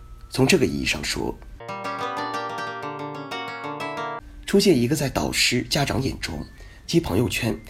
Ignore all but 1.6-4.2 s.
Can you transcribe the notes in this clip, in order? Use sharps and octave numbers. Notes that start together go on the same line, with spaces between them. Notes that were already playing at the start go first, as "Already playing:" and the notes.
Already playing: A#2
G3
G3 C#4 G4
G3 B3 B4
A#2 D4 D5
A#3 G4 G5
A#3
G4 G5
A#3
D3
D3
C#4
A#3 F#4 F#5
C#4
D3
D3 E4 E5
A#3